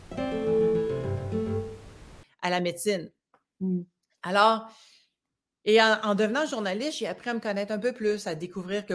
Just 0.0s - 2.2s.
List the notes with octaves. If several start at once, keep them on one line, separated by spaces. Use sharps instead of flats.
E5
C4 D5
A3
E3
E3
E3
C3
G2
G2
A3
G2